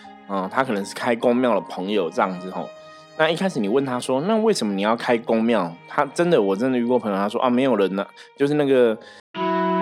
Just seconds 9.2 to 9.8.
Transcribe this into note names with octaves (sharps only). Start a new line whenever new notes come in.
F#3 E4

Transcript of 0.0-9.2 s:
嗯，他可能是开公庙的朋友这样子吼。那一开始你问他说，那为什么你要开公庙？他真的，我真的遇过朋友，他说啊，没有人呢，就是那个